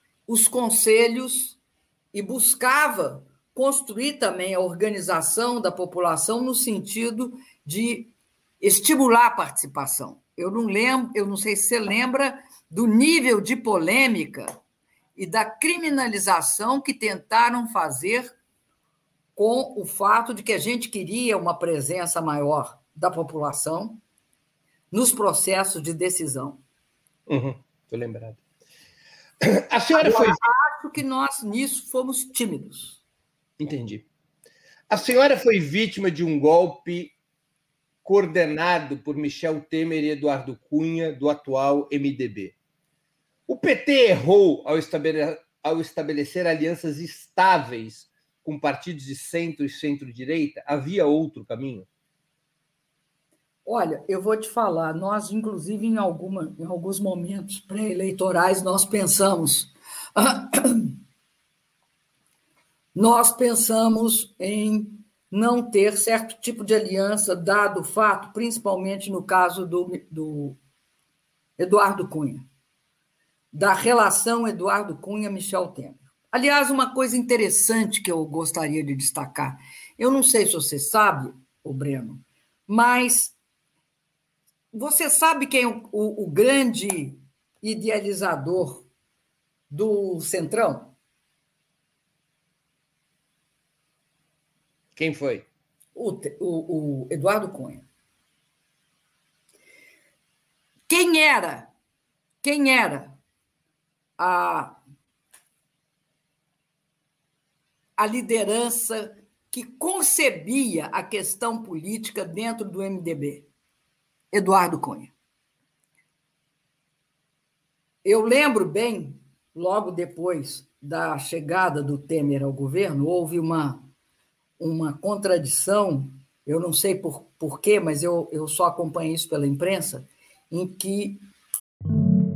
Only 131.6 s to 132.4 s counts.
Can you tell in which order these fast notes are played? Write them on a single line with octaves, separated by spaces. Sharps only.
G2 D#3 A3 D3 F#3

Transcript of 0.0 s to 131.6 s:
os conselhos e buscava construir também a organização da população no sentido de estimular a participação. Eu não lembro, eu não sei se você lembra do nível de polêmica e da criminalização que tentaram fazer com o fato de que a gente queria uma presença maior da população nos processos de decisão. Estou uhum, lembrado. A senhora Agora, foi. Acho que nós nisso fomos tímidos. Entendi. A senhora foi vítima de um golpe coordenado por Michel Temer e Eduardo Cunha, do atual MDB. O PT errou ao estabelecer, ao estabelecer alianças estáveis com partidos de centro e centro-direita? Havia outro caminho? Olha, eu vou te falar, nós, inclusive, em, alguma, em alguns momentos pré-eleitorais, nós pensamos nós pensamos em não ter certo tipo de aliança, dado o fato, principalmente no caso do, do Eduardo Cunha, da relação Eduardo Cunha-Michel Temer. Aliás, uma coisa interessante que eu gostaria de destacar, eu não sei se você sabe, o Breno, mas você sabe quem é o, o, o grande idealizador do Centrão? Quem foi? O, o, o Eduardo Cunha. Quem era? Quem era a, a liderança que concebia a questão política dentro do MDB? Eduardo Cunha. Eu lembro bem, logo depois da chegada do Temer ao governo, houve uma uma contradição, eu não sei por, por quê, mas eu, eu só acompanhei isso pela imprensa, em que